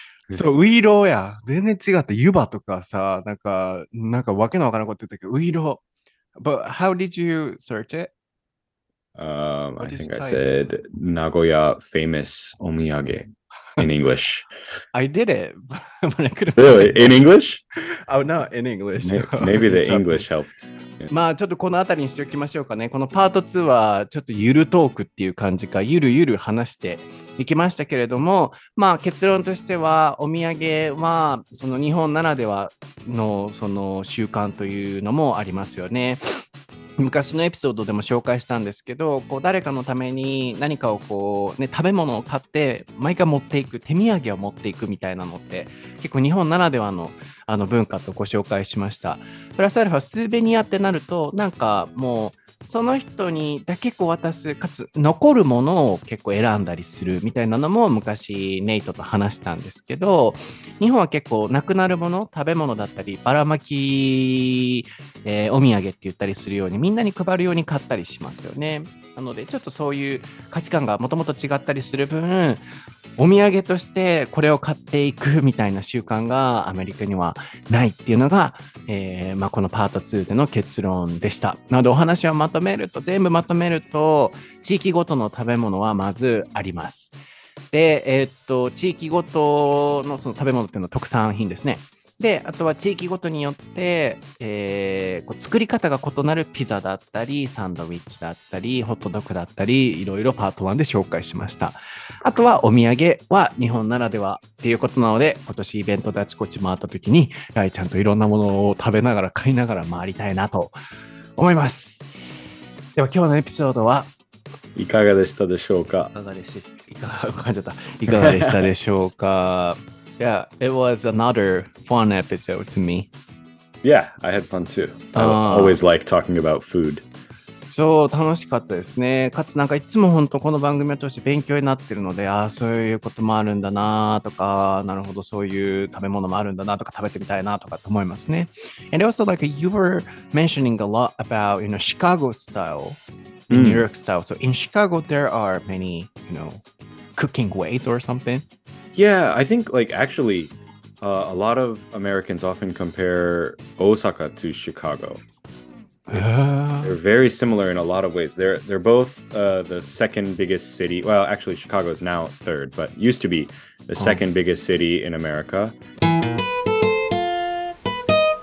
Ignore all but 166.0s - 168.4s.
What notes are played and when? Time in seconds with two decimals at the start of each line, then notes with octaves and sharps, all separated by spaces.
166.02 E3
166.22 A#2
166.38 B4
166.66 A4
166.82 C5
167.11 F4
167.86 B4
168.09 D#5